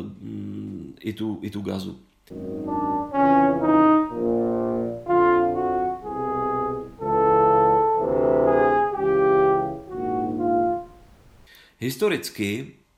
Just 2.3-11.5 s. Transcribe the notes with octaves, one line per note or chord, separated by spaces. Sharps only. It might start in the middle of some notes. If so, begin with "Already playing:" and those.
Already playing: G#1 F#2 D#3
D4
F2 C#3 E3 C#4
D#4
A#1 A#2
F2 D3 F4
F#4
C2 B2 G#4
C#2 C#3 E3 A4
D2 C3 E3
G#4
C#2 C#3 E3 G4
A#1 G#2 D#3 F#4
F4